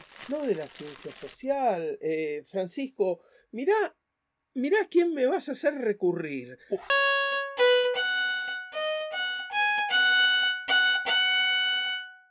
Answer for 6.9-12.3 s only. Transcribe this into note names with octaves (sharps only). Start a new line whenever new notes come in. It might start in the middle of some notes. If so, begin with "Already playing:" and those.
Already playing: C#5
B4
F#5
D#5
F#5
G#5
F#5
F#5
F#5